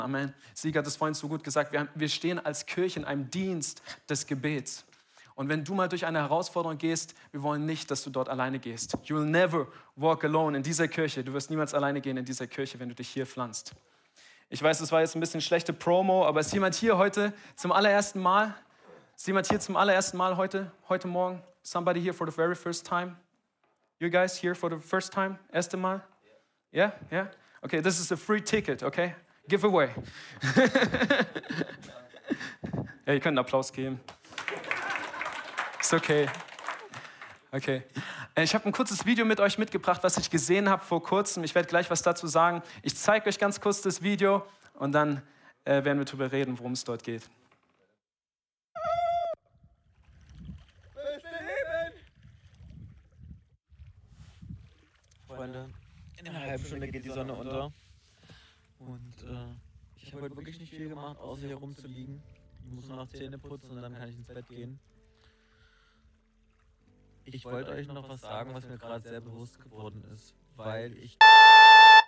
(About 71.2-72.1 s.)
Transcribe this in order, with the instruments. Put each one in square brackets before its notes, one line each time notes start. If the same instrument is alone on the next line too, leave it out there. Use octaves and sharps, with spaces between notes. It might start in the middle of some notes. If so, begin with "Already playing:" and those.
[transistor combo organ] A5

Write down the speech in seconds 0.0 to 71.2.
Amen. Sieger hat es vorhin so gut gesagt, wir, wir stehen als Kirche in einem Dienst des Gebets. Und wenn du mal durch eine Herausforderung gehst, wir wollen nicht, dass du dort alleine gehst. You will never walk alone in dieser Kirche. Du wirst niemals alleine gehen in dieser Kirche, wenn du dich hier pflanzt. Ich weiß, das war jetzt ein bisschen schlechte Promo, aber ist jemand hier heute zum allerersten Mal? Ist jemand hier zum allerersten Mal heute, heute Morgen? Somebody here for the very first time? You guys here for the first time? Erste Mal? Yeah? Yeah? Okay, this is a free ticket, okay? Giveaway. ja, ihr könnt einen Applaus geben. Ist okay. Okay. Äh, ich habe ein kurzes Video mit euch mitgebracht, was ich gesehen habe vor kurzem. Ich werde gleich was dazu sagen. Ich zeige euch ganz kurz das Video und dann äh, werden wir darüber reden, worum es dort geht. Freunde, in einer halben Stunde geht die Sonne unter. Und äh, ich habe heute wirklich nicht viel gemacht, außer hier rumzuliegen. Ich muss nur noch Zähne putzen und dann kann ich ins Bett gehen. Ich wollte euch noch was sagen, was mir gerade sehr bewusst geworden ist, weil ich